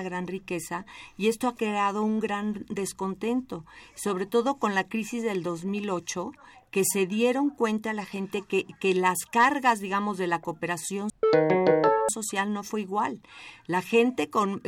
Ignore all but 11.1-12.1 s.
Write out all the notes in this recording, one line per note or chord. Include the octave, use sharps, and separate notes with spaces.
A4
D#3 B4
F#3 C#5
D#3 B4
A4 C#5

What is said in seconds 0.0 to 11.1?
gran riqueza y esto ha creado un gran descontento, sobre todo con la crisis del 2008 que se dieron cuenta la gente que, que las cargas, digamos, de la cooperación